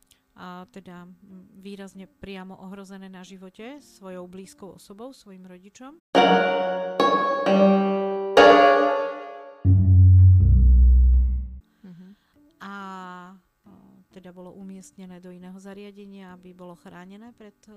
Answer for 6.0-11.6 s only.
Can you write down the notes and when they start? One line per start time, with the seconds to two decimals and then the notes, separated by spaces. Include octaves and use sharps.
6.15 F#3 A#4 F#5
7.00 C#5
7.46 G3
8.37 D4 G#4 C#5 F5
9.65 F#2
10.40 B1